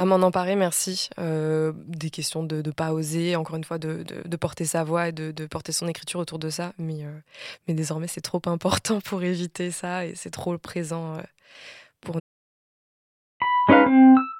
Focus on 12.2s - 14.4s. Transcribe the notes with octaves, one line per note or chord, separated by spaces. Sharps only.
B5
G#3 C#4 D#4 B4 F5
C4
E6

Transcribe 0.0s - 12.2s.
À m'en emparer, merci. Euh, des questions de ne pas oser, encore une fois, de, de, de porter sa voix et de, de porter son écriture autour de ça. Mais, euh, mais désormais, c'est trop important pour éviter ça et c'est trop présent euh, pour